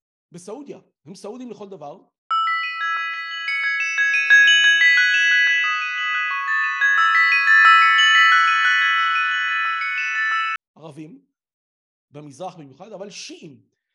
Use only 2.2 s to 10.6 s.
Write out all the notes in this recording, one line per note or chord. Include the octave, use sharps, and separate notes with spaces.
E6
B6
D#7
G#6
E6
B6
F#7
C#7
G#6
E7
G#6
D#7
G#6
F#7
G#6
B6
F#6
E7
F#6
G#6
D#6
D#7
F#7
F#6
C#6
A6
E7
G#6
E6
B6
D#7
A6
E6
C#7
F#7
B6
F#6
D#7
F#6
G#6
E6
D#7
F#7
A6
E6
C#7
E7
A6
E6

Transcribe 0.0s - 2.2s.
בסעודיה, הם סעודים לכל דבר,